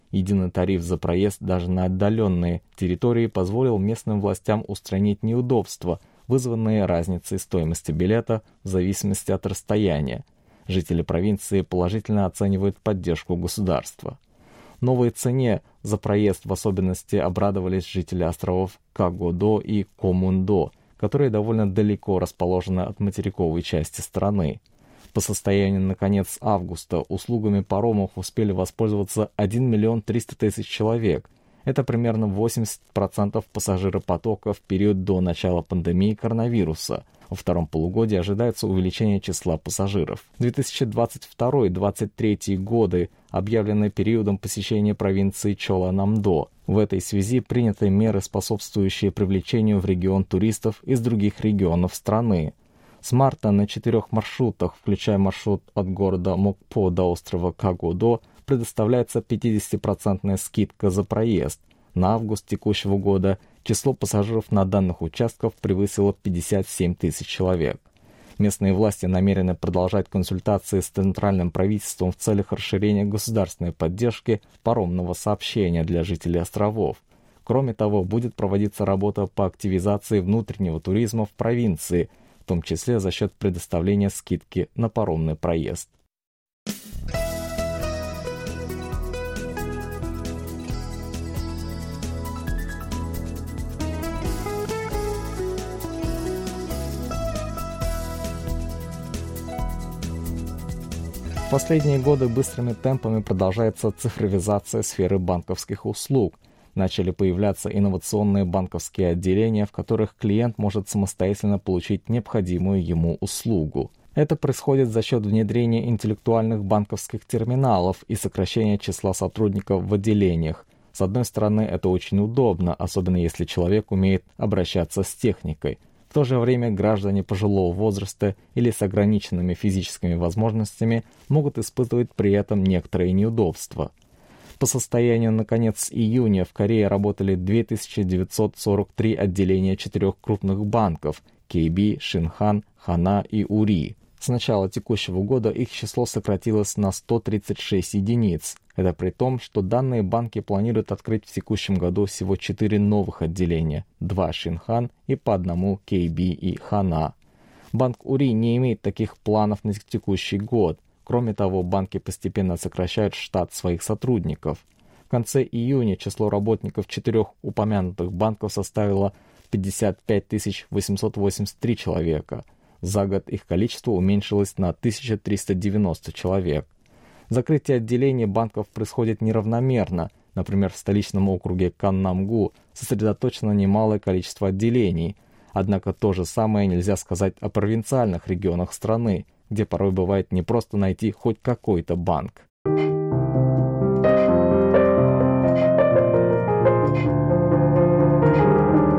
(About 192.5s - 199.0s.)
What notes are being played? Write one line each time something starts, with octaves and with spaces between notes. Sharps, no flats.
D#3 G4
D#3
C2
C3
C3
G3
C4 D#5
F2
G3
C4 D5
C3
C4
F3 D#5
D#5
F3
D5
A#2
C5
F3 A#4
A#4
F3
G#4
A#2
C5
D2
D2
F3
D2
F3
D2
D#2 A#4
G#4
G3
G4
D#2
D4